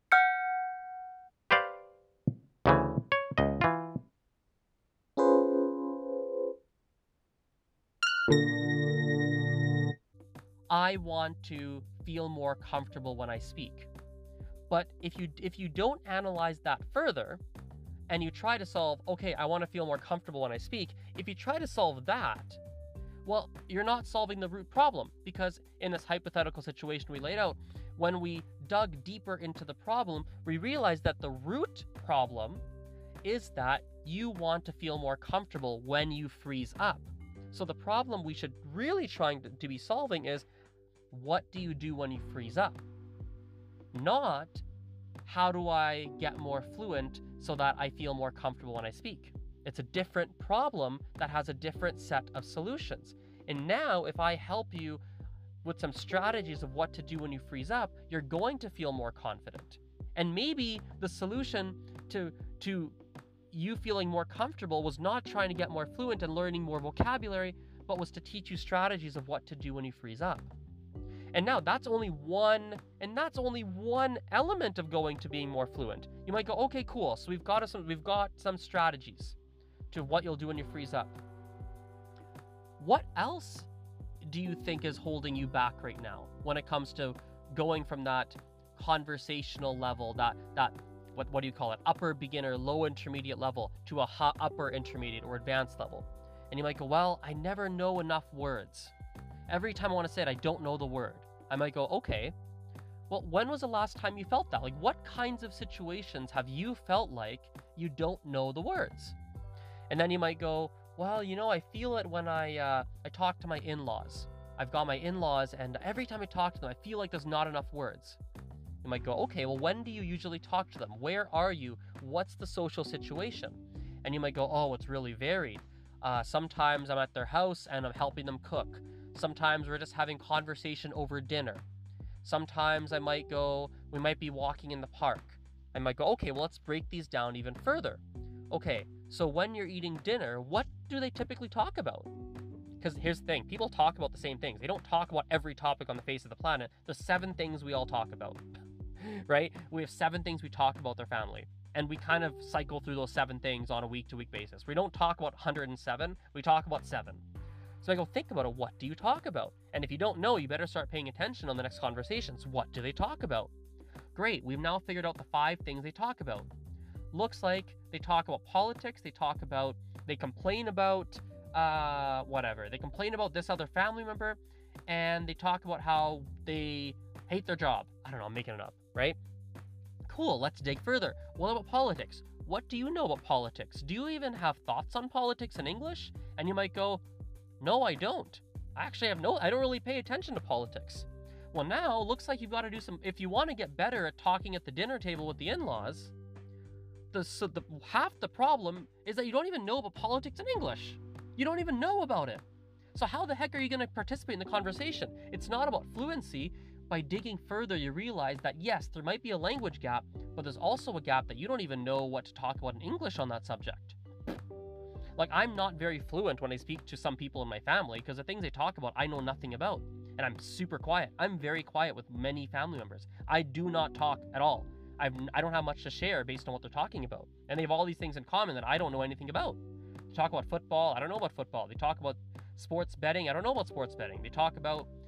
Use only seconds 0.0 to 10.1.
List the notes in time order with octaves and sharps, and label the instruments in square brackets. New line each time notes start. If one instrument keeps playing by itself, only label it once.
[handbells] F#5 F6 G6 C#7
[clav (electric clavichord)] G4 B4 C5 D5 F5
D2 C#3 E3
C#5
C#2 D#5
E3 F4
[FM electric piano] C#4 F4 G#4 B4 C5
[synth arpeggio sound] F6 F#6
A#2 D3 A#6